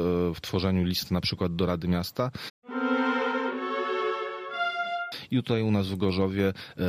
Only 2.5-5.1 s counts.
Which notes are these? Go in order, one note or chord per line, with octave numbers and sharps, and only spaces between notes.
B3 C4 A4 A#4 C5
F#4 A4 C#5
F5